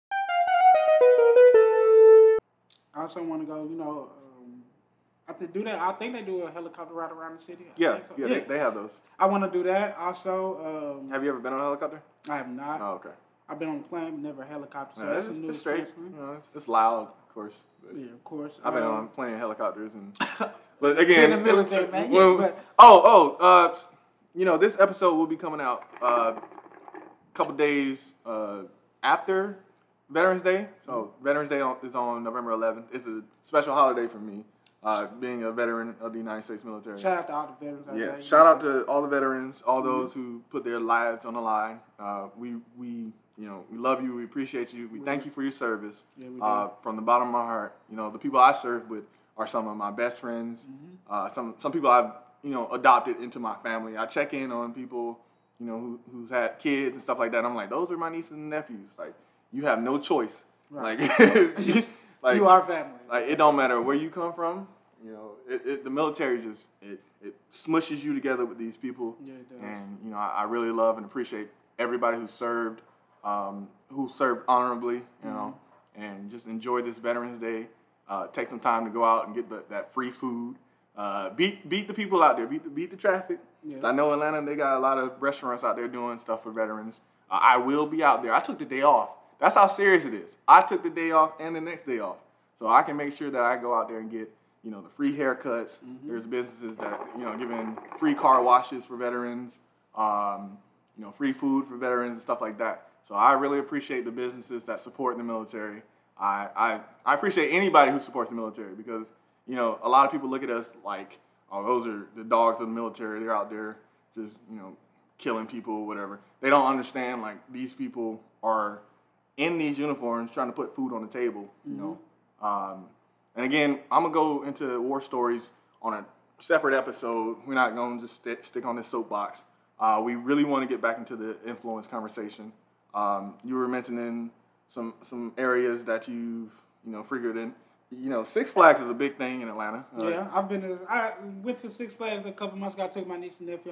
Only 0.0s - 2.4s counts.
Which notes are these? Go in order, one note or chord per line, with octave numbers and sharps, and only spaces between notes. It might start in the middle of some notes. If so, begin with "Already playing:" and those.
G5
F5
F#5
F5
F#5
D#5
D#5
B4
A#4
B4
A4